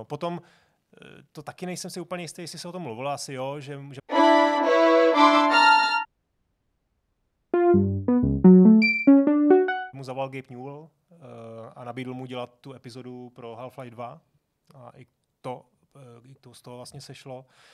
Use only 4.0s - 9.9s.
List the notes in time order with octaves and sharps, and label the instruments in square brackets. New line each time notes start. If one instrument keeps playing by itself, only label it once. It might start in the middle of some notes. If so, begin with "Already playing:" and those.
[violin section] D4 E4 B5
E4 B4 C#5
D4 E4 C6 D6 E6
A5 A#5 F6
[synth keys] F4
G2
B3
C#2
F#3
A3
D7
C#4
D4
F#4
F#5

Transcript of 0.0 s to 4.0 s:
Potom to taky nejsem si úplně jistý, jestli se o tom mluvilo, asi jo, že, že